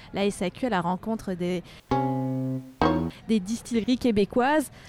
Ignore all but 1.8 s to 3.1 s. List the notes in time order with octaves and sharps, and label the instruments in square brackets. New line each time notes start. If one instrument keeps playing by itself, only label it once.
[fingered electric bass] C3 [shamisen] C#4
[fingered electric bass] E2 [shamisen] D#4 F4 C#5